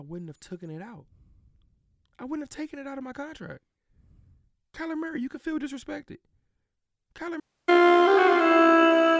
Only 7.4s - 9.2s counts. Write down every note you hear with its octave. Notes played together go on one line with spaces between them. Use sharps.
F4
G4
F#4
F4
E4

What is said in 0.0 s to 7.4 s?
wouldn't have taken it out. I wouldn't have taken it out of my contract. Kyler Murray, you can feel disrespected. Kyler